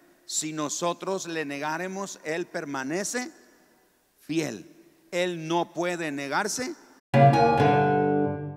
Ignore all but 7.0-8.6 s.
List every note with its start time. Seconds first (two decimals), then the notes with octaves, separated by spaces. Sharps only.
7.14 C#3 G3 A#3
7.33 D#2 G#5
7.57 G2 D3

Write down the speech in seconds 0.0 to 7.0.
Si nosotros le negaremos, Él permanece fiel. Él no puede negarse